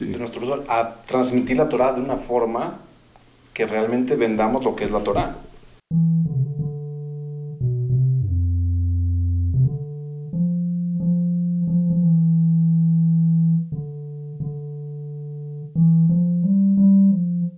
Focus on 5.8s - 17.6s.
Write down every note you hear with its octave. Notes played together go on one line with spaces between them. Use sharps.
E3
D3
C3
D3
D3
B2
B2
C3
G2
F2
C3
D3
F3
F3
F3
F3
E3
D3
D3
E3
F3
G3
G3
F3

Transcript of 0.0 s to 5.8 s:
de nuestro profesor, a transmitir la Torah de una forma que realmente vendamos lo que es la Torah.